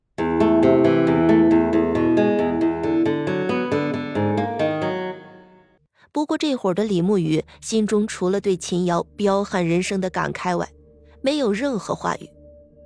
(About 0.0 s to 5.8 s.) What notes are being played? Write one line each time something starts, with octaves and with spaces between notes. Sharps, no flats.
E2
A3
C3
E3
E2
A3
E2
E2
B2
G#3
E2
E2
D3
D3
F#3
B3
D3
D3
G#2
A#3
D#3
F#3